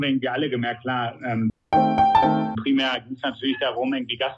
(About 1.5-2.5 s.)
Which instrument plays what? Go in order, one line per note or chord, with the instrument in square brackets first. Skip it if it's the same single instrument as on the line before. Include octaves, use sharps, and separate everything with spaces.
[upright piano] D#3 A3 C4 G5
G5
A5
D#3 A3 C4 G5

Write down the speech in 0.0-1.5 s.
wir irgendwie alle gemerkt, klar, ähm,